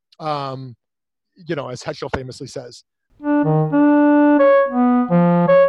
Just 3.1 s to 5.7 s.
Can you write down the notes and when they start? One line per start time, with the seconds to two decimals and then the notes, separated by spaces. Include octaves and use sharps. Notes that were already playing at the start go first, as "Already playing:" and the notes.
3.22 D4
3.45 D#3
3.73 D4
4.39 C#5
4.69 B3
5.11 F3
5.48 C#5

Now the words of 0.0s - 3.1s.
um, you know, as Heschel famously says,